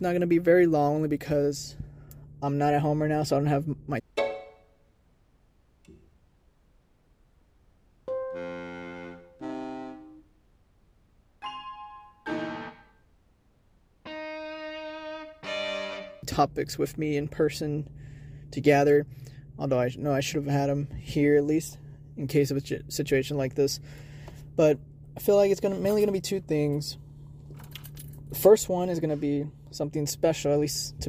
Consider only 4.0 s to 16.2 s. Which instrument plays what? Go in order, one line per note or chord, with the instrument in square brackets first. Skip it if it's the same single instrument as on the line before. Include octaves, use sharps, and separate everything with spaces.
[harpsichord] A4 C5 C#5 E5 F#5
[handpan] C5
[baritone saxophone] F2
[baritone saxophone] C3 [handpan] D#4
[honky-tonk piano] G#5 C6 F7
G1 A#2 E3 D#4 A4 G6
[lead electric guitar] D#4
[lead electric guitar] G3 D4 [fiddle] D5 D#5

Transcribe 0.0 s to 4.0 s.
not going to be very long only because I'm not at home right now, so I don't have my